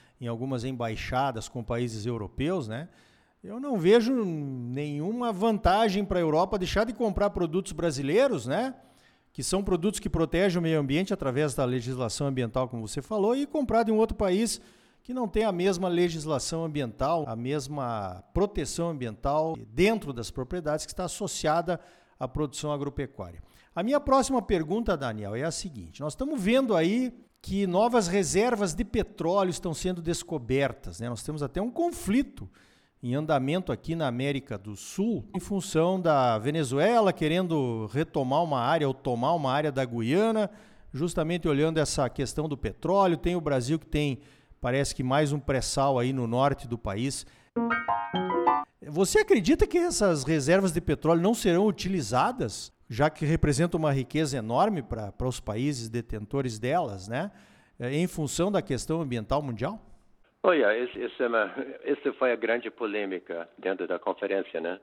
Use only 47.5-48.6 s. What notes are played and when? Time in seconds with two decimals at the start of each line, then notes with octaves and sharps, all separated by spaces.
47.56 A#3
47.70 D#6 F6 G6 A#6 C#7
47.88 F5 G#5 A#5 C6
48.13 F#3 G#5 G7
48.30 F4 B4 B5
48.46 F#5 A5 B5 C6 D6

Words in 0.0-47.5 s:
em algumas embaixadas com países europeus, né? Eu não vejo nenhuma vantagem para a Europa deixar de comprar produtos brasileiros, né? Que são produtos que protegem o meio ambiente através da legislação ambiental, como você falou, e comprar de um outro país que não tem a mesma legislação ambiental, a mesma proteção ambiental dentro das propriedades que está associada a produção agropecuária. A minha próxima pergunta, Daniel, é a seguinte: nós estamos vendo aí que novas reservas de petróleo estão sendo descobertas. Né? Nós temos até um conflito em andamento aqui na América do Sul, em função da Venezuela querendo retomar uma área ou tomar uma área da Guiana, justamente olhando essa questão do petróleo. Tem o Brasil que tem, parece que mais um pré-sal aí no norte do país.